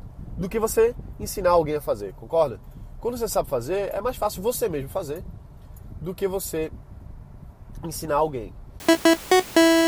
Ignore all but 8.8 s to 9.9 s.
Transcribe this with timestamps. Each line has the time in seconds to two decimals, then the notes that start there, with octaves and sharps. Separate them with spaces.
8.89 E4
9.05 E4
9.31 F#4
9.56 E4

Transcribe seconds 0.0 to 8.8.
do que você ensinar alguém a fazer, concorda? Quando você sabe fazer, é mais fácil você mesmo fazer do que você ensinar alguém.